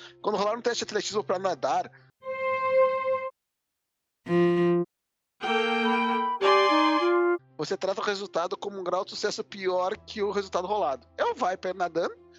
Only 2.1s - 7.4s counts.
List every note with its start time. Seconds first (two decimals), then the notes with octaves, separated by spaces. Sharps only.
2.28 C5
4.27 F3
5.42 A#3 A4 G5
5.85 B5
6.40 G4 D5 G#5 C6
6.70 D#4
7.00 F4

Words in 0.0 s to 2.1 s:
Quando rolar um teste de atletismo para nadar,